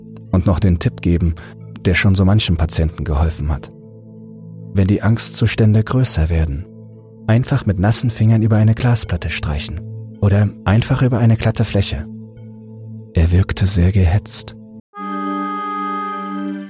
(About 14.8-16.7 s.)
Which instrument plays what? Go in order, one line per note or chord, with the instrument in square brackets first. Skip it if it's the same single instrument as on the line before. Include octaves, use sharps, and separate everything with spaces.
[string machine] G3 D4 G6 [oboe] G#4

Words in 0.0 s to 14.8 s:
und noch den Tipp geben, der schon so manchem Patienten geholfen hat. Wenn die Angstzustände größer werden, einfach mit nassen Fingern über eine Glasplatte streichen oder einfach über eine glatte Fläche. Er wirkte sehr gehetzt,